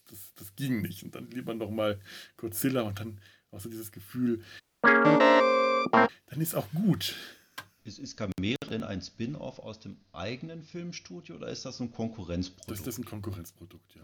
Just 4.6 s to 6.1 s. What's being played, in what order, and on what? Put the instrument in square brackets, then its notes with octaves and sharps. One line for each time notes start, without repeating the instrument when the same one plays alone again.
[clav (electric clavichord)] A#3 C#4 G#4
[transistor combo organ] D#3 [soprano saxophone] D4
[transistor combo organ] D4 E5 A#5 [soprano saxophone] C5
[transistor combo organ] D6
[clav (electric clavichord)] A2 C4 [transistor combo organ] A#3